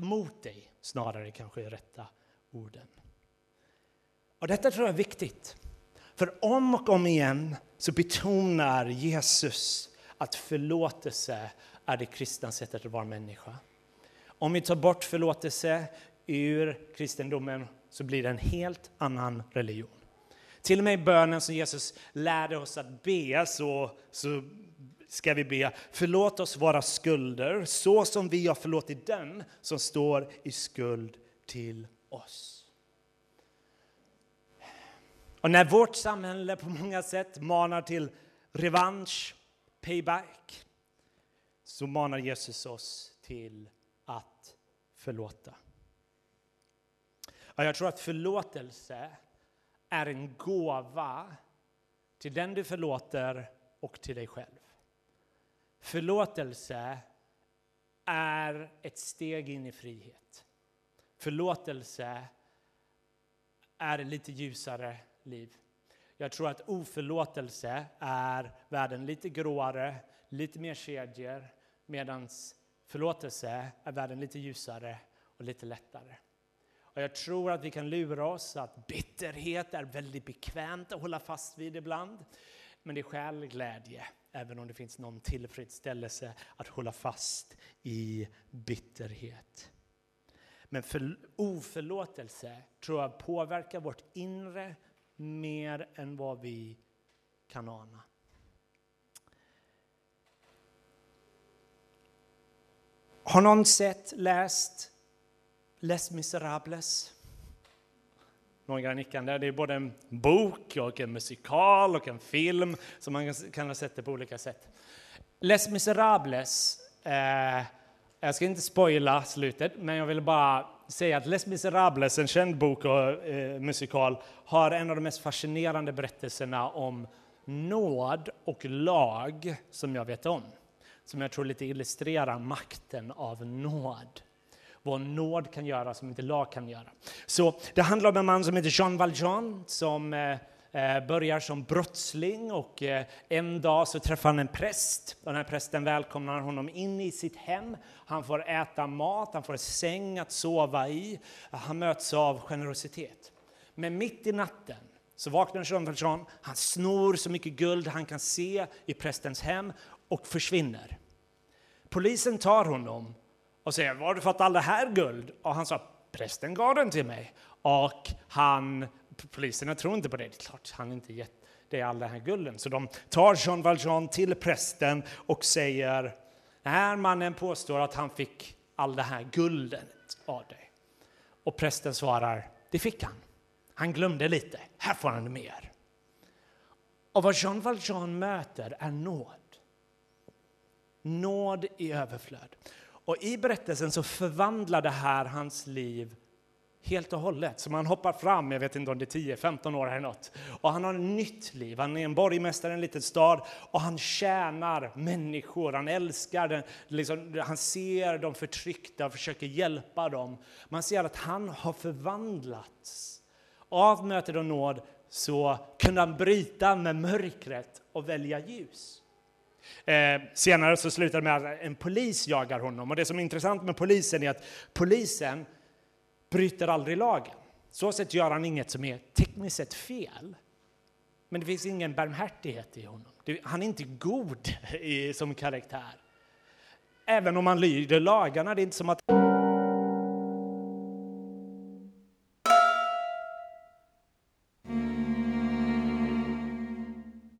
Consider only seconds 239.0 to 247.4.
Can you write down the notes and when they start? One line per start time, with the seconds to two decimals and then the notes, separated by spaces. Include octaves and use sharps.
239.09 G3 C#4 A#4 B4 F#5
242.46 E5 F5
244.66 D2 A#3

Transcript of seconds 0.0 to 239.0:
mot dig, snarare kanske är rätta orden. Och detta tror jag är viktigt. För om och om igen så betonar Jesus att förlåtelse är det kristna sättet att vara människa. Om vi tar bort förlåtelse ur kristendomen så blir det en helt annan religion. Till och med i bönen som Jesus lärde oss att be så, så ska vi be förlåt oss våra skulder så som vi har förlåtit den som står i skuld till oss. Och när vårt samhälle på många sätt manar till revansch, payback, så manar Jesus oss till att förlåta. jag tror att förlåtelse är en gåva till den du förlåter och till dig själv. Förlåtelse är ett steg in i frihet. Förlåtelse är ett lite ljusare liv. Jag tror att oförlåtelse är världen lite gråare, lite mer kedjor, medan förlåtelse är världen lite ljusare och lite lättare. Och jag tror att vi kan lura oss att bitterhet är väldigt bekvämt att hålla fast vid ibland. Men det är skäl glädje, även om det finns någon tillfredsställelse att hålla fast i bitterhet. Men för, oförlåtelse tror jag påverkar vårt inre mer än vad vi kan ana. Har någon sett, läst Les Miserables? Några nickande. Det är både en bok och en musikal och en film som man kan ha sett det på olika sätt. Les Miserables, eh, jag ska inte spoila slutet, men jag vill bara säga att Les Miserables, en känd bok och eh, musikal, har en av de mest fascinerande berättelserna om nåd och lag som jag vet om. Som jag tror lite illustrerar makten av nåd. Vad nåd kan göra som inte lag kan göra. Så det handlar om en man som heter Jean Valjean som eh, eh börjar som brottsling och eh, en dag så träffar han en präst. Den här prästen välkomnar honom in i sitt hem. Han får äta mat, han får en säng att sova i. Han möts av generositet. Men mitt i natten så vaknar Jean Valjean, han snor så mycket guld han kan se i prästens hem och försvinner. Polisen tar honom och säger, var har du fått all det här guld? Och han sa, prästen gav den till mig. Och han poliserna tror inte på det. Det är klart han inte gett det all den här gulden. Så de tar Jean Valjean till prästen och säger den här mannen påstår att han fick all det här guldet av dig. Och prästen svarar, det fick han. Han glömde lite, här får han mer. Och vad Jean Valjean möter är nåd. Nåd i överflöd. Och i berättelsen så förvandlar det här hans liv helt och hållet. Så man hoppar fram, jag vet inte om det är 10-15 år eller något. Och han har ett nytt liv. Han är en borgmästare i en liten stad och han tjänar människor. Han älskar den, liksom, han ser de förtryckta och försöker hjälpa dem. Man ser att han har förvandlats. Av mötet och nåd så kunde han bryta med mörkret och välja ljus. Eh, senare så slutar det med att en polis jagar honom. Och det som är intressant med polisen är att polisen bryter aldrig lagen. Så sett gör han inget som är tekniskt sett fel. Men det finns ingen barmhärtighet i honom. Han är inte god som karaktär. Även om han lyder lagarna, det är inte som att